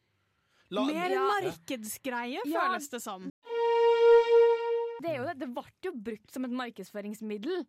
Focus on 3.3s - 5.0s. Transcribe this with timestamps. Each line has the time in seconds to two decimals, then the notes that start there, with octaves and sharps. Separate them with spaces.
3.49 A#4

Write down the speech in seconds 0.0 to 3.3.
Mer Ja. markedsgreie, Ja, føles det som.